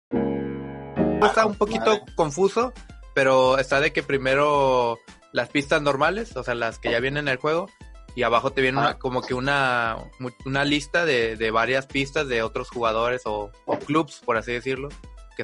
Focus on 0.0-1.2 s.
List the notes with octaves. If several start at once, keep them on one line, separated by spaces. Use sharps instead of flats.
C#2 C#3 A#3
D#2 D#3 F#3 D#4 G#4